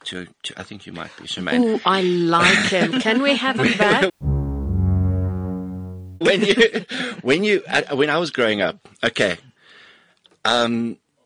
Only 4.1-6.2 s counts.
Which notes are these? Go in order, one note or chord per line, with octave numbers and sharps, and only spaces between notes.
C#2
F#2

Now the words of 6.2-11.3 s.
when you, when you, uh, when I was growing up, okay, um,